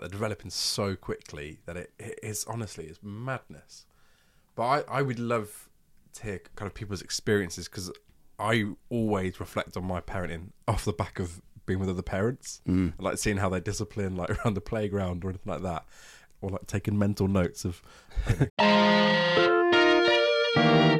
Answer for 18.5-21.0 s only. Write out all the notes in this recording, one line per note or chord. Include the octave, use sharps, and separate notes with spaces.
G#3 C5 A5 A#5
F4 A4 F6
D#4 A#4
D5
D#3 E3 G3 A3 A#3 G4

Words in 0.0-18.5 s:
they're developing so quickly that it, it is honestly it's madness. But I, I would love hear kind of people's experiences because I always reflect on my parenting off the back of being with other parents, Mm. like seeing how they discipline like around the playground or anything like that, or like taking mental notes of you know,